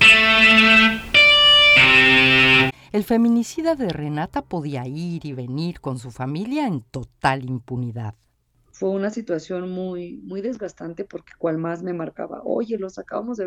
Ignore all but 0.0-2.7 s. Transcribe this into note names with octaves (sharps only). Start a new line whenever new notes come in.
A3
D5
C3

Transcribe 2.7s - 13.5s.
el feminicida de Renata podía ir y venir con su familia en total impunidad. Fue una situación muy, muy desgastante porque cual más me marcaba, oye, los acabamos de